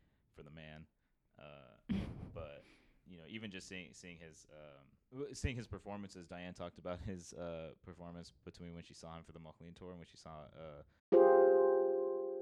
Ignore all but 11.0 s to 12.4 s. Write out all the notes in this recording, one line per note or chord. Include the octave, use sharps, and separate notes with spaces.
F4 G4 G#4 C5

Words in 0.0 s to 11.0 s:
for the man uh but you know, even just seeing seeing his um, seeing his performances. Diane talked about his uh, performance between when she saw him for the Moh Lhean tour and when she saw uh,